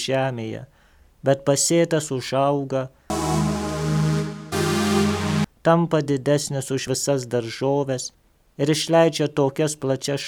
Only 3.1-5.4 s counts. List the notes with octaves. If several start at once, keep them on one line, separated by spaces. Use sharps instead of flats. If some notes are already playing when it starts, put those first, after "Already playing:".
Already playing: D#2 D#3 G#3 E4 F#4
F#2 D#3 G#3 F4 G4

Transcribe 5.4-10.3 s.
tampa didesnis už visas daržovės ir išleidžia tokias plačias